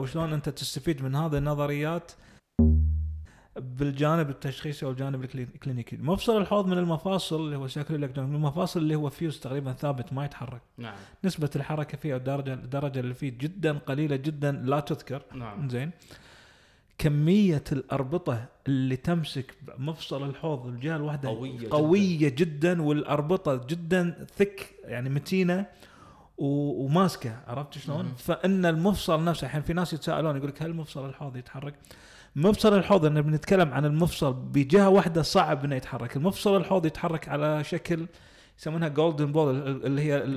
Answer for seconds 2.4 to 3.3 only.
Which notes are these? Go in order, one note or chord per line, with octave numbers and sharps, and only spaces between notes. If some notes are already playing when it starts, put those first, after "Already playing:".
D#2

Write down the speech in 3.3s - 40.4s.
بالجانب التشخيصي أو الجانب الكلي- الكلينيكي. مفصل الحوض من المفاصل اللي هو شكل الإلكترون. من المفاصل اللي هو فيوز تقريبا ثابت ما يتحرك. نعم. نسبة الحركة فيه الدرجه الدرجة اللي فيه جدا قليلة جدا لا تذكر. نعم. زين. كمية الأربطة اللي تمسك مفصل الحوض الجهة الواحدة قوية جداً. قوية جدا والأربطة جدا ثك يعني متينة وماسكة. عرفت شلون؟ فإن المفصل نفسه الحين في ناس يتساءلون يقول لك هل مفصل الحوض يتحرك؟ مفصل الحوض إن بنتكلم عن المفصل بجهة واحدة صعب إنه يتحرك، المفصل الحوض يتحرك على شكل يسمونها golden ball اللي هي